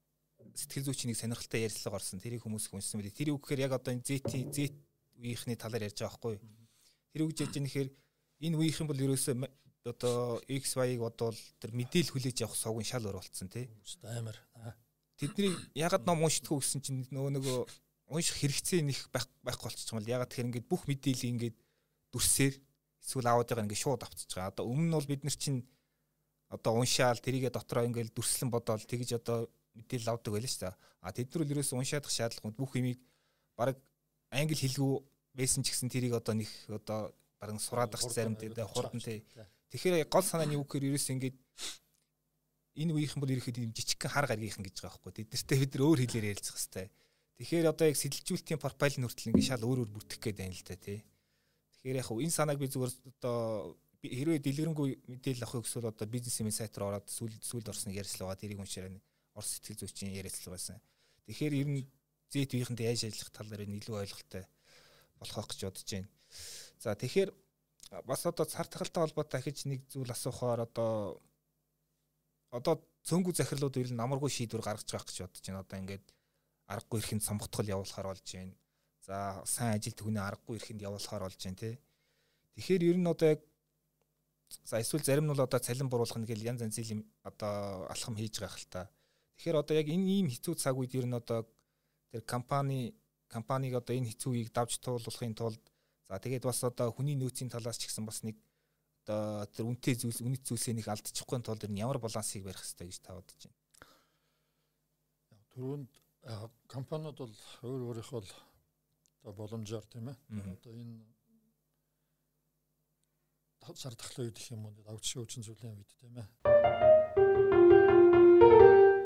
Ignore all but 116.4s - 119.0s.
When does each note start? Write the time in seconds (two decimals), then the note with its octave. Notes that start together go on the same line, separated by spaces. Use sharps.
116.45 D5
116.64 F5
116.81 D#5
117.17 G4
117.35 G4
117.52 F4
117.70 G4
117.88 F4
118.13 F4
118.41 A#4
118.50 A4
118.59 G4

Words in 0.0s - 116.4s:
сэтгэл зүйчнийг сонирхолтой ярилцлага орсон. Тэрийг хүмүүс их уншсан байли. Тэр үг гэхээр яг одоо энэ ZT Z үеийнхний талаар ярьж байгаа байхгүй юу? Тэр үг яаж яахэр энэ үеийнх юм бол ерөөсөө одоо XY-г бодвол тэр мэдээлэл хүлээж авах сувгийн шал өр болцсон тий. амар. Тэдний ягаад ном уншдаггүй гэсэн чинь нөгөө нөгөө унших хэрэгцээ нэх байх байхгүй болчих юм бол ягаад тэгэхээр ингээд бүх мэдээлэл ингээд дүрсээр эсвэл аваад байгаа ингээд шууд авчиж байгаа. Одоо өмнө нь бол бид нар чинь одоо уншаал тэрийгэ дотроо ингээд дүрслэн бодоол тэгж одоо мэдээлэл авдаг байлаа шүү дээ. А тэд нар л ерөөсөө уншаадах шаардлагагүй бүх юмыг баг англи хэлгүй байсан ч гэсэн тэрийг одоо нэг одоо баран сураадах зарим дээр хурдан тий. Тэгэхээр гол санааны үг гэхээр ерөөсөө ингээд энэ үеийнхэн бол ерөөхдөө юм жижигхэн хар гаргийнхан гэж байгаа байхгүй. Тэднэртэй бид нар өөр хэлээр ярилцах хэвээр. Тэгэхээр одоо яг сэтэлжүүлтийн профайл нүртэл ингээд шал өөр өөр бүртгэх гээд байна л да тий. Тэгэхээр яг энэ санааг би зүгээр одоо хэрвээ дэлгэрэнгүй мэдээлэл авах гэсэн одоо бизнесмен сайт руу ороод сүүл сүүлд орсныг ярьцлага тэрийг уншаарай. Орос сэтгэл зүйчийн яриацлага байсан. Тэгэхээр ер нь үеийнхэнтэй яаж ажиллах талаар нь илүү ойлголттой болох гэж бодож байна. За тэгэхээр бас одоо цар тахалтай холбоотой ахиж нэг зүйл асуухаар одоо одоо цөөнгүү захирлууд ер нь намаргүй шийдвэр гаргаж байгаа гэж бодож байна. Одоо ингээд аргагүй ихэнд сонгогдгол явуулахаар болж байна. За сайн ажилт хүний аргагүй ихэнд явуулахаар болж байна тий. Тэгэхээр ер нь одоо яг за эсвэл зарим нь бол одоо цалин буруулах нэг л янз янзын юм одоо алхам хийж байгаа хэл та. Тэгэхээр одоо яг энэ ийм хэцүү цаг үед ер нь одоо тэр компани компаниг одоо энэ хэцүү үеийг давж туулахын тулд за тэгээд бас одоо хүний нөөцийн талаас ч гэсэн бас нэг одоо тэр үнэтэй зүйлс үнэт зүйлсээ нэг алдчихгүй тулд ер нь ямар балансыг барих хэрэгтэй гэж та бодож байна. Түрүүнд компаниуд бол өөр өөрийнх бол одоо боломжоор тийм ээ. Одоо энэ сар тахлын үед гэх юм уу давж шүүжин зүйлийн үед тийм ээ.